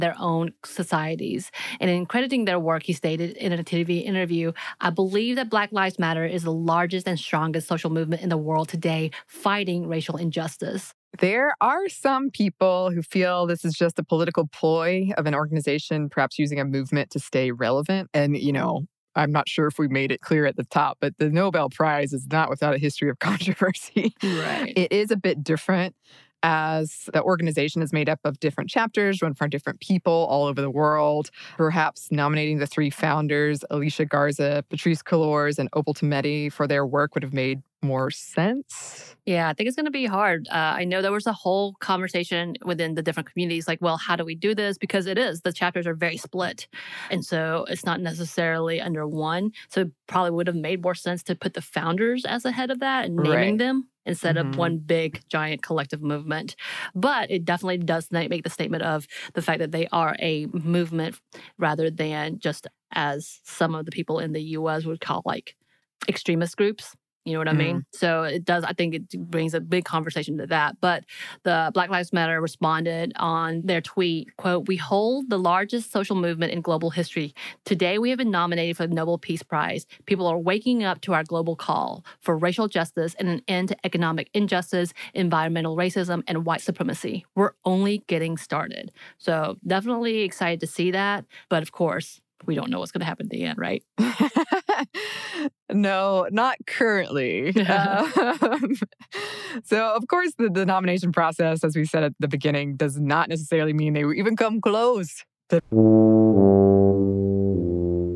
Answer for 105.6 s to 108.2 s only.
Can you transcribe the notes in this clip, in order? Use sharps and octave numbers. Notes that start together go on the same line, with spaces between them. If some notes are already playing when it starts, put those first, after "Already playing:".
A2
G2
G2
F2